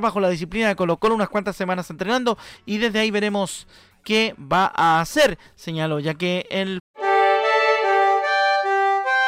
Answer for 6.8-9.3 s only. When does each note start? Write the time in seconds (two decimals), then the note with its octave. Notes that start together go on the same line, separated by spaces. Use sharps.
7.01 G4 A4 D5
7.43 E5 A5
7.83 G4
8.23 D5 G5
8.64 G4
9.05 C5 G5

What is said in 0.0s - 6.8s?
bajo la disciplina de Colo Colo unas cuantas semanas entrenando y desde ahí veremos qué va a hacer, señaló, ya que el